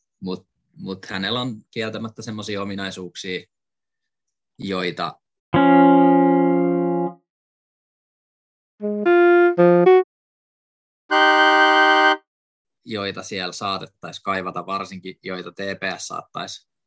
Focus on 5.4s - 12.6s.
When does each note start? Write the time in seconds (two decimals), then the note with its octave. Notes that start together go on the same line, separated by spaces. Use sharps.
5.54 F3 C#4
8.82 G#3
9.05 F4
9.58 F3
9.86 F#4
11.11 D#4 G4 C6 F#6 G6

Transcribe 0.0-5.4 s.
mutta mut hänellä on kieltämättä semmoisia ominaisuuksia, joita,